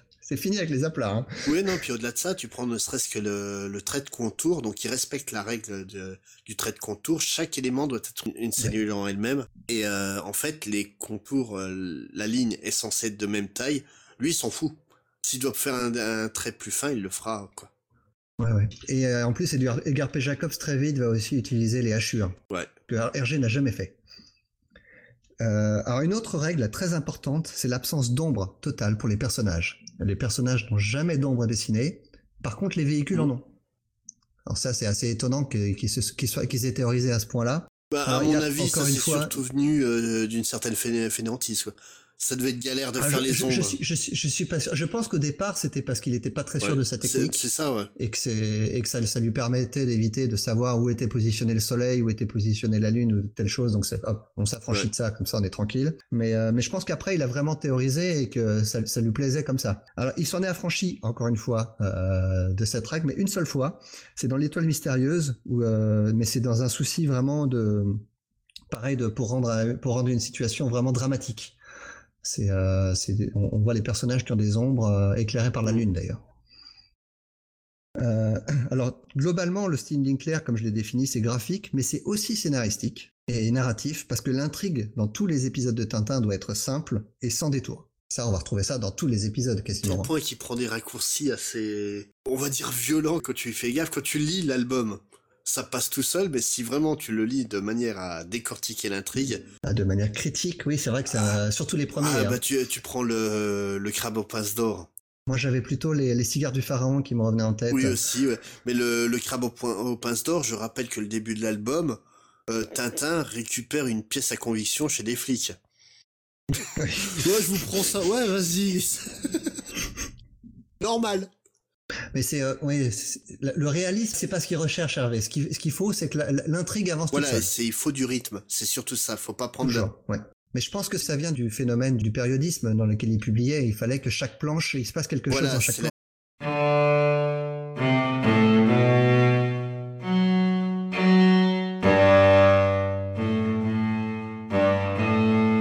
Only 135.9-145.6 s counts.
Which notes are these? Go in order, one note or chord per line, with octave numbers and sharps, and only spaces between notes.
D3
C3
A2
B2
F#3
F#3
G2
A2
A2
G2
A2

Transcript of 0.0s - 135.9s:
c'est fini avec les aplats. Hein. oui non, puis au-delà de ça, tu prends ne serait-ce que le, le trait de contour, donc il respecte la règle de- du trait de contour. Chaque élément doit être une, cellule en elle-même. Et euh, en fait, les contours, euh, la ligne est censée être de même taille. Lui, il s'en fout. S'il doit faire un, un trait plus fin, il le fera, quoi. Ouais, ouais. Et euh, en plus, Edgar, Edgar P. Jacobs très vite va aussi utiliser les hachures. Ouais. Que Hergé n'a jamais fait. Euh, alors une autre règle très importante, c'est l'absence d'ombre totale pour les personnages. Les personnages n'ont jamais d'ombre dessinée. Par contre, les véhicules en ont. Alors ça, c'est assez étonnant qu'ils soient aient théorisé à ce point-là. Bah, à mon a avis, ça c'est surtout venu euh, d'une certaine fainé- fainéantise, quoi. Ça devait être galère de Ah, faire je, les je- ombres. je suis, je, suis, je suis pas sûr. Je pense qu'au départ, c'était parce qu'il était pas très sûr Ouais, de sa technique. C'est ça, ouais. et que c'est et que ça, ça lui permettait d'éviter de savoir où était positionné le soleil, où était positionné la lune ou telle chose. Donc c'est hop, on s'affranchit Ouais. de ça, comme ça on est tranquille. Mais euh, mais je pense qu'après il a vraiment théorisé et que ça, ça lui plaisait comme ça. Alors il s'en est affranchi encore une fois euh, de cette règle, mais une seule fois. C'est dans l'étoile mystérieuse où euh, mais c'est dans un souci vraiment de pareil de pour rendre pour rendre une situation vraiment dramatique. C'est euh, on, on voit les personnages qui ont des ombres euh, éclairées par la Mhm. lune d'ailleurs. Euh, alors, globalement, le style Linkler, comme je l'ai défini, c'est graphique, mais c'est aussi scénaristique et narratif, parce que l'intrigue dans tous les épisodes de Tintin doit être simple et sans détour. Ça, on va retrouver ça dans tous les épisodes quasiment. point qu'il prend des raccourcis assez, on va dire violents quand tu y fais gaffe, quand tu lis l'album? Ça passe tout seul, mais si vraiment tu le lis de manière à décortiquer l'intrigue, Ah, De manière critique, oui, c'est vrai que c'est un- surtout les premiers. ah, hein. bah tu, tu prends le, le crabe aux pinces d'or. Moi, j'avais plutôt les, les cigares du pharaon qui me revenaient en tête. Oui aussi, ouais. mais le, le crabe aux, aux pinces d'or, je rappelle que le début de l'album, euh, Tintin récupère une pièce à conviction chez des flics. ouais, je vous prends ça. Ouais, vas-y. Normal. Mais c'est, euh, oui, le réalisme, c'est pas ce qu'il recherche, Hervé. Ce qu'il ce qu'il faut, c'est que l'intrigue avance toute Voilà, seule. c'est il faut du rythme. C'est surtout ça. Faut pas prendre de... Toujours, ouais. Mais je pense que ça vient du phénomène du périodisme dans lequel il publiait. Il fallait que chaque planche, il se passe quelque chose Voilà, dans chaque c'est la